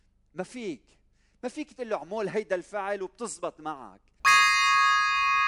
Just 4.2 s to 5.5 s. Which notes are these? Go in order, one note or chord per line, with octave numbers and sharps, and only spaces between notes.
C#6 D#6 G#6 A#6 C7 D#7